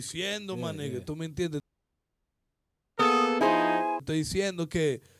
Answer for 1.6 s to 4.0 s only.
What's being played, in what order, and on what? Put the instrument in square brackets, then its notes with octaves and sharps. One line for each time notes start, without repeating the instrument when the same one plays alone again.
[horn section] A#3 G#4 A4 [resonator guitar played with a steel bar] B3 [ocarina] D#6
[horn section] F3 D#4 [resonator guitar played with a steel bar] E4 G#4 C5 [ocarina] G#5